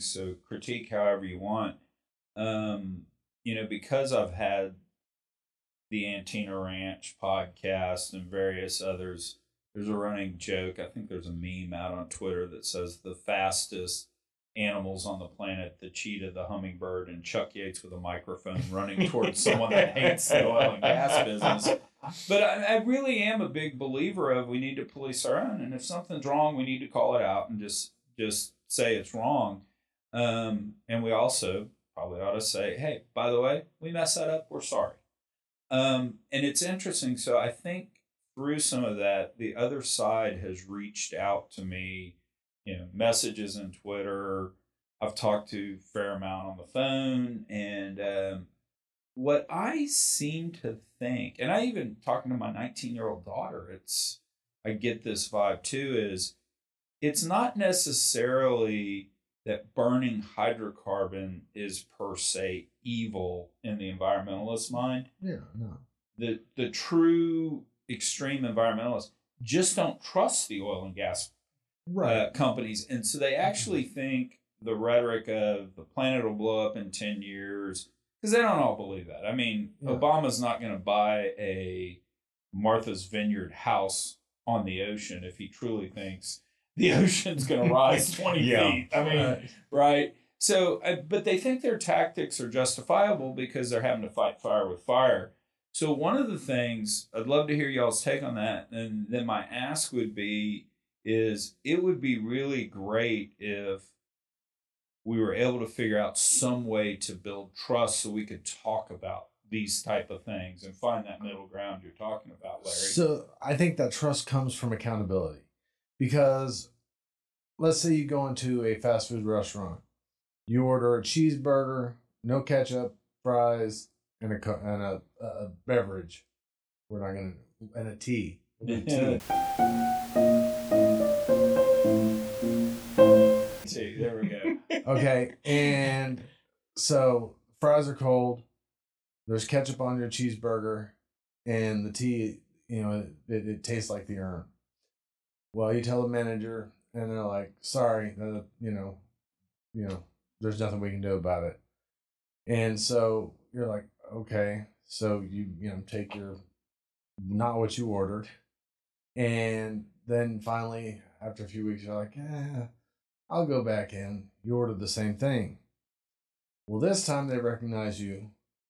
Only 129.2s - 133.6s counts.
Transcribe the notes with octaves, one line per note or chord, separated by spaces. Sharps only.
G5
A#2 F#5
A#2 D#5
A2 D#5
D5
A#2 C5
C5
A2
A#2
A2 C5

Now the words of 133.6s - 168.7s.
Tea. There we go. okay, and so fries are cold. There's ketchup on your cheeseburger, and the tea, you know, it, it tastes like the urn. Well, you tell the manager, and they're like, "Sorry, uh, you know, you know, there's nothing we can do about it." And so you're like, "Okay." So you you know take your not what you ordered, and then finally after a few weeks you're like, "Eh." I'll go back in. You ordered the same thing. Well, this time they recognize you.